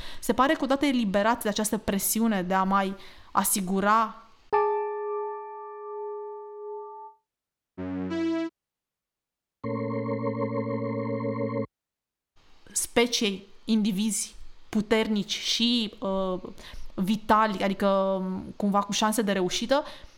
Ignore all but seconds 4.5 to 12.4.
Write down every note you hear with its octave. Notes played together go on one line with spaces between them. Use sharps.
G#4 A5 D6
F#2
E4
A#2 A3 C#4 A#4 C#5 C6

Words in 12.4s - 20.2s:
speciei indivizi puternici și uh, vitali, adică um, cumva cu șanse de reușită,